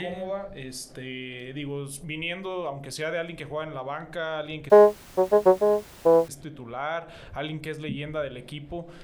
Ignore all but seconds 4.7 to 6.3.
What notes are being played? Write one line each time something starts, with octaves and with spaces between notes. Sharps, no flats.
G#3
F#3
G#3
F#3
G#3
E3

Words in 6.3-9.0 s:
es titular, alguien que es leyenda del equipo,